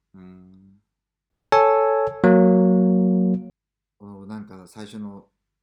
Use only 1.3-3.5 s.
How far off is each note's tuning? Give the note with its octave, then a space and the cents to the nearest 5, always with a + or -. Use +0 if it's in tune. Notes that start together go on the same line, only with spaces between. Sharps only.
A4 +0 C#5 +0 G#5 +0
F#3 +0 A#3 +0